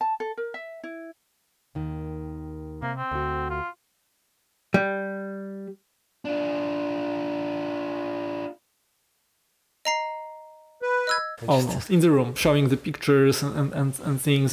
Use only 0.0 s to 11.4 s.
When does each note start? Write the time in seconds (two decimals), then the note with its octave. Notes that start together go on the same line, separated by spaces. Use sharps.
0.01 A5
0.20 A4
0.37 A#4
0.54 E5
0.83 E4
1.75 D#2 D#3
2.82 C3 A#3
2.97 C4
3.11 D2 F#4
3.50 F4
4.74 G3
6.25 D4 F4
9.85 D#5 A#5 C7
10.82 B4
11.07 D#5 E6 G#6